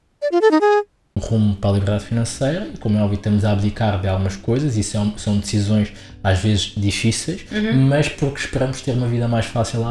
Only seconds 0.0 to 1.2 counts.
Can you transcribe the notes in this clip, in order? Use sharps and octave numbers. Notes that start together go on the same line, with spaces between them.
D5
F4
A4
D#4
G#4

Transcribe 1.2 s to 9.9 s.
rumo para a liberdade financeira como é óbvio estamos a abdicar de algumas coisas e são, são decisões às vezes difíceis, mas porque esperamos ter uma vida mais fácil lá